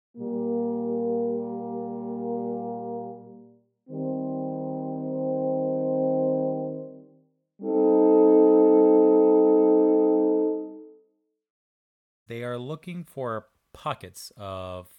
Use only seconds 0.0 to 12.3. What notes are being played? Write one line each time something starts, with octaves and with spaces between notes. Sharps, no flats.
A#2 G3 A#3
D#3 G3 C4
G3 C4 D#4 A4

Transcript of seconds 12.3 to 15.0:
they are looking for pockets of